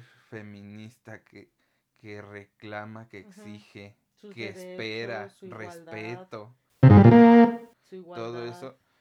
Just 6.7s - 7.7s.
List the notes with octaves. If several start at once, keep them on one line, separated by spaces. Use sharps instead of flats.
C3
G#2
G3
A#2
A#3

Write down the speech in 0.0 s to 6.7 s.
feminista que, que reclama, que exige, que espera, respeto,